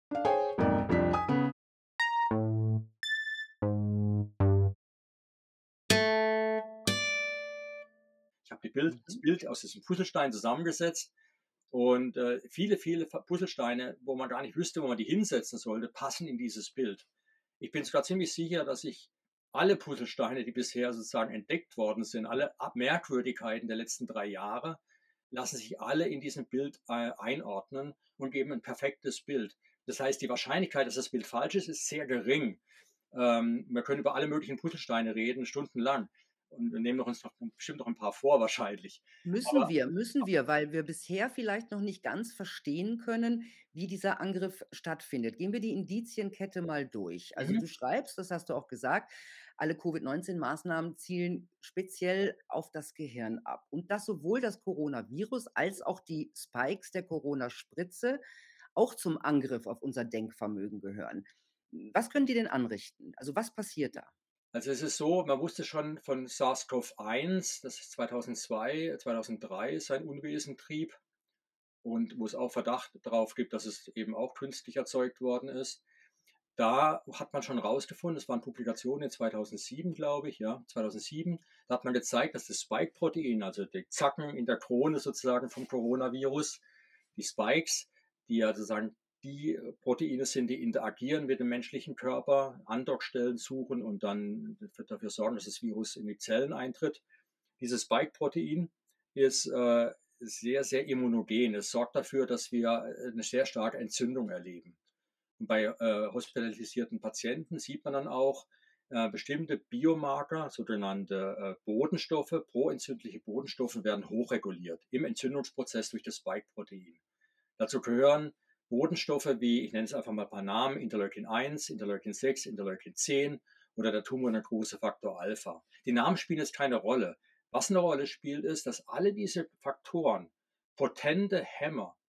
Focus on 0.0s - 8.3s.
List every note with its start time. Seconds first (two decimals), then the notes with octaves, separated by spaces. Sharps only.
0.11 D4 F5
0.25 G#4 C5 C#5 G5 G#5
0.58 B1 F2 G#2 A#3 D5
0.89 C2 F2 F3 D4 B6
1.13 G#5 D#6
1.28 C#3 B3
2.00 A#5
2.31 A2
3.03 A6
3.62 G#2
4.40 G2
5.90 A3
6.87 D5